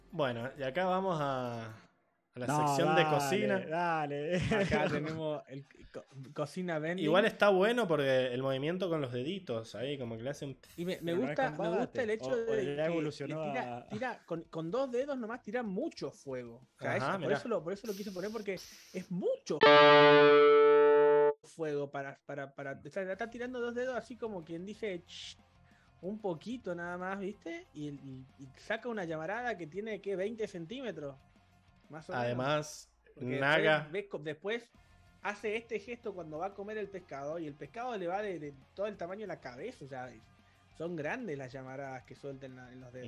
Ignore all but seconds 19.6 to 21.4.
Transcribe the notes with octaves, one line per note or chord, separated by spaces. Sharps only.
A4 D5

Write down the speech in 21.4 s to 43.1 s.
fuego para, para, para o sea, está tirando dos dedos así como quien dice "Shh", un poquito nada más, ¿viste? Y, y- y saca una llamarada que tiene que 20 centímetros. Más o menos. Porque Naga. Después, después hace este gesto cuando va a comer el pescado y el pescado le va de, de todo el tamaño de la cabeza. O sea, son grandes las llamaradas que sueltan en los dedos.